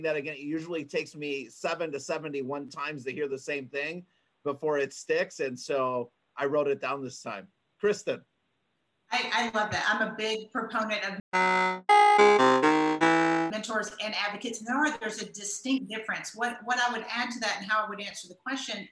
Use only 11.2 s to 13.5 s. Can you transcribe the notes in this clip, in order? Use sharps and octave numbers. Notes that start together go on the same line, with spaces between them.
F#3
G#4
G#3
C3
D#3
E3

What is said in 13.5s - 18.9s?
mentors and advocates. And there are there's a distinct difference. What what I would add to that and how I would answer the question